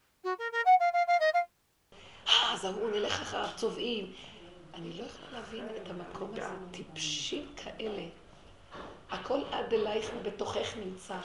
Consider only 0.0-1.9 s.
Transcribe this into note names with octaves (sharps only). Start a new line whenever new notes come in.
F#4
A#4
A#4
F#5
F5
F5
F5
D#5
F5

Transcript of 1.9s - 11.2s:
אה, אז אמרו, נלך אחריו, צובעים. אני לא יכולה להבין את המקום הזה, טיפשים כאלה. הכל עד אלייך ובתוכך נמצא.